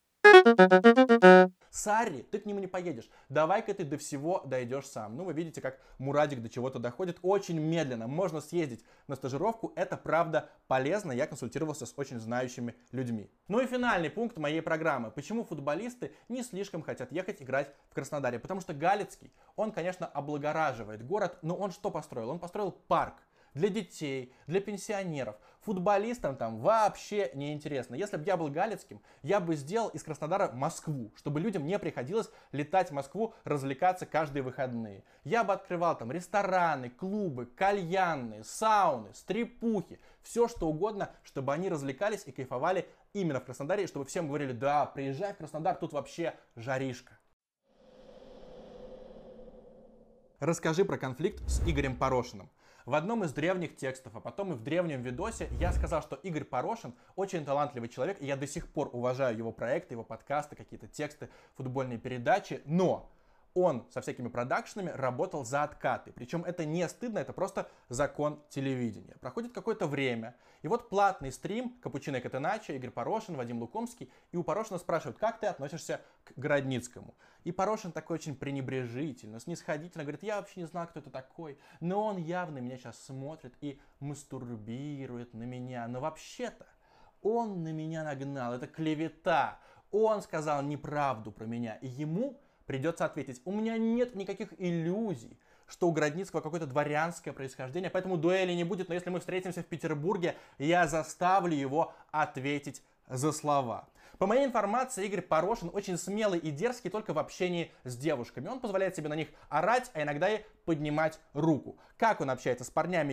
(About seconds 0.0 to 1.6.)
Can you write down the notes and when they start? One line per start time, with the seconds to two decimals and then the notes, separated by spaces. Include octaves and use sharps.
0.25 G#4
0.33 F#4
0.46 A#3
0.59 F#3
0.71 F#3
0.85 A#3
0.97 C4
1.09 A#3
1.22 F#3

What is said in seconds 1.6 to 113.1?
Сари, ты к нему не поедешь, давай-ка ты до всего дойдешь сам. Ну, вы видите, как Мурадик до чего-то доходит очень медленно. Можно съездить на стажировку, это правда полезно, я консультировался с очень знающими людьми. Ну и финальный пункт моей программы. Почему футболисты не слишком хотят ехать играть в Краснодаре? Потому что Галицкий, он, конечно, облагораживает город, но он что построил? Он построил парк для детей, для пенсионеров. Футболистам там вообще не интересно. Если бы я был Галицким, я бы сделал из Краснодара Москву, чтобы людям не приходилось летать в Москву, развлекаться каждые выходные. Я бы открывал там рестораны, клубы, кальянные, сауны, стрипухи, все что угодно, чтобы они развлекались и кайфовали именно в Краснодаре, чтобы всем говорили, да, приезжай в Краснодар, тут вообще жаришка. Расскажи про конфликт с Игорем Порошиным. В одном из древних текстов, а потом и в древнем видосе я сказал, что Игорь Порошин очень талантливый человек, и я до сих пор уважаю его проекты, его подкасты, какие-то тексты, футбольные передачи, но он со всякими продакшенами работал за откаты. Причем это не стыдно, это просто закон телевидения. Проходит какое-то время, и вот платный стрим Капучино Катеначо, Игорь Порошин, Вадим Лукомский, и у Порошина спрашивают, как ты относишься к Городницкому? И Порошин такой очень пренебрежительно, снисходительно говорит, я вообще не знаю, кто это такой, но он явно меня сейчас смотрит и мастурбирует на меня, но вообще-то он на меня нагнал, это клевета, он сказал неправду про меня, и ему придется ответить. У меня нет никаких иллюзий, что у Градницкого какое-то дворянское происхождение, поэтому дуэли не будет, но если мы встретимся в Петербурге, я заставлю его ответить за слова. По моей информации, Игорь Порошин очень смелый и дерзкий только в общении с девушками. Он позволяет себе на них орать, а иногда и поднимать руку. Как он общается с парнями,